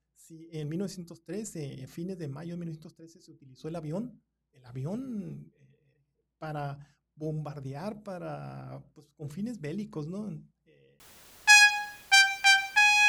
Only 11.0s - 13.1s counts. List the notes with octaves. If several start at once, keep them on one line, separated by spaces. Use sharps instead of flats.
G#5
G5
G5
G#5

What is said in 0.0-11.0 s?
Si en 1913, fines de mayo de 1913, se utilizó el avión, el avión eh, para bombardear, para, pues, con fines bélicos, ¿no?